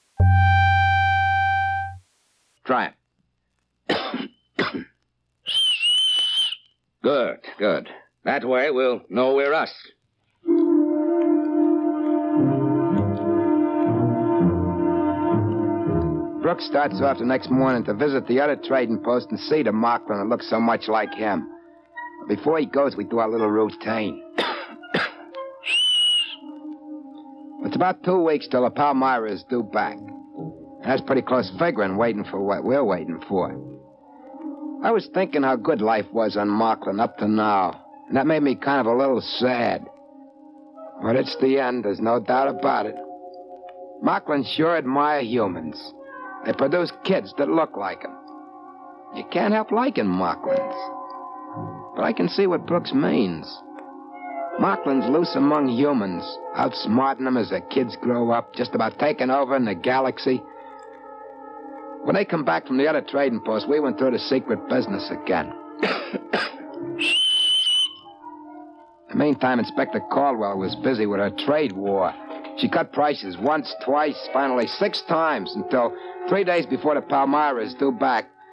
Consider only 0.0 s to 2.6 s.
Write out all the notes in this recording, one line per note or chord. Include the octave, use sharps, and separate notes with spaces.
F#2 G5